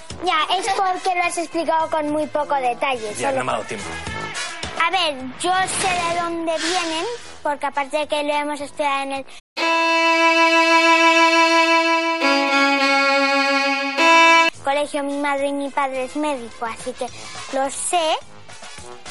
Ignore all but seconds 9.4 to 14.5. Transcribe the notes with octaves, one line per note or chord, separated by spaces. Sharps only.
E4
C#4
C#4
C#4
E4